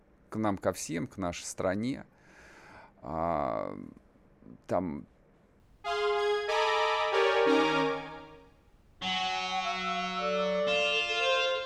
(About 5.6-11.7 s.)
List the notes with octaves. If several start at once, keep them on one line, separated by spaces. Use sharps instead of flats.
G#4 F5 C6
G#4 G#6
A4 D#5 G#5 A#5 B5 D6
G4 A#4 C#5 D5 G#5
D#3 C#4 A#4 G#5 A#5 D6
F#3 F#5 G#5
F5 E6
A4 D5
F4 E7
C5